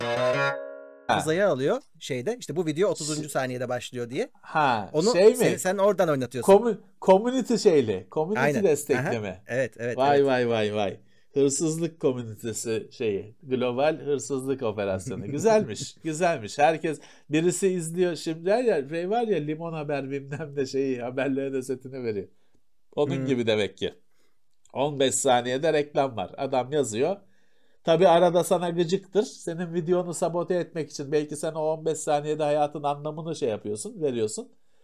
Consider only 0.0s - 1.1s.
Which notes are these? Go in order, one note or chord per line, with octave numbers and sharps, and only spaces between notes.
A#2
B2
C#3